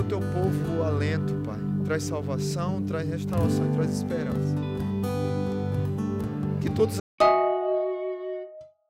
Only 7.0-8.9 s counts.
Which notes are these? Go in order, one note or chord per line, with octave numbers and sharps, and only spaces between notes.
F#4 D#5 E5 G#5 D#6